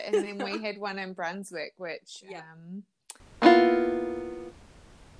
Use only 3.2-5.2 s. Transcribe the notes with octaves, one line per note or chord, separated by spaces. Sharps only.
A#3 B3 E4 F4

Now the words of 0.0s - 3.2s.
And then we had one in Brunswick, which yeah. um,